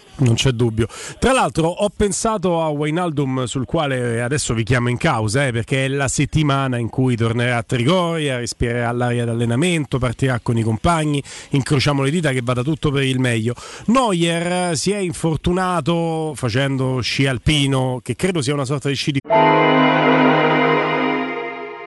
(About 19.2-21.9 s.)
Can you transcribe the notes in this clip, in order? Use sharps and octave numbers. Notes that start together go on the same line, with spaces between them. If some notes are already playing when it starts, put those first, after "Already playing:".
D#3 C4 F4 G#4 A#4 B4 E5 A5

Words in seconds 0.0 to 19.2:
Non c'è dubbio. Tra l'altro ho pensato a Wainaldum sul quale adesso vi chiamo in causa eh, perché è la settimana in cui tornerà a Trigoria, respirerà l'aria d'allenamento, partirà con i compagni, incrociamo le dita che vada tutto per il meglio. Neuer si è infortunato facendo sci alpino, che credo sia una sorta di sci di